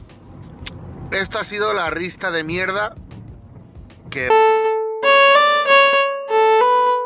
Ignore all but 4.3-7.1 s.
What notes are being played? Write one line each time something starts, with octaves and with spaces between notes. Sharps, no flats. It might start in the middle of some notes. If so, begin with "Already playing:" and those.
Already playing: A4
C#5
D5
C#5
A4
B4